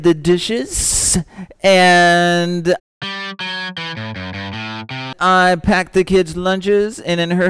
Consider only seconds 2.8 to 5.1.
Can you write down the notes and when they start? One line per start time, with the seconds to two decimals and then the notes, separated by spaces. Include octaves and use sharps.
3.03 G3
3.41 F#3
3.78 E3
3.97 A2
4.16 F#2
4.34 G2
4.53 A2
4.91 C3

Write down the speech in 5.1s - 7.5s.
I packed the kids' lunches. And in her